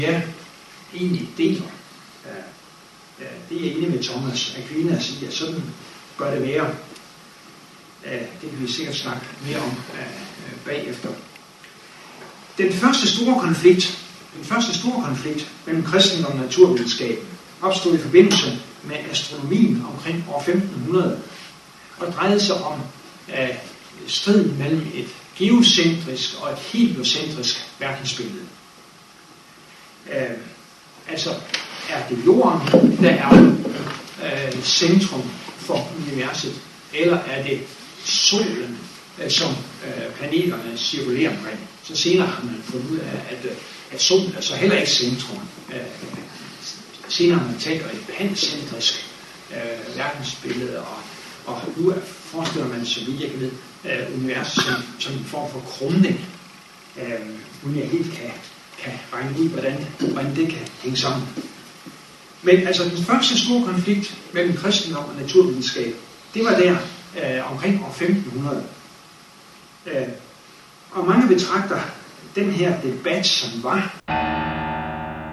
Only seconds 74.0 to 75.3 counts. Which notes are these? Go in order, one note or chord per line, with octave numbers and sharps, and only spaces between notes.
A1 D#2 D#4 F#5 A5 D#7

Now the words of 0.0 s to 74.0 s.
jeg egentlig deler. Øh, det er jeg enig med Thomas Aquinas i, at sådan bør det være. Øh, det kan vi sikkert snakke mere om øh, bagefter. Den første store konflikt, den første store konflikt mellem kristendom og naturvidenskab opstod i forbindelse med astronomien omkring år 1500 og drejede sig om øh, striden mellem et geocentrisk og et heliocentrisk verdensbillede. Øh, altså er det jorden, der er øh, centrum for universet, eller er det solen, øh, som øh, planeterne cirkulerer omkring? Så senere har man fundet ud af, at, øh, at solen er så heller ikke centrum. Øh, senere har man talt om et pancentrisk øh, verdensbillede, og, og nu forestiller man sig, vidt jeg kan ved, øh, universet som, som en form for krumning, øh, uden jeg helt kan, kan regne ud, hvordan, hvordan det kan hænge sammen. Men altså den første store konflikt mellem kristendom og naturvidenskab, det var der øh, omkring år 1500. Øh, og mange betragter den her debat, som var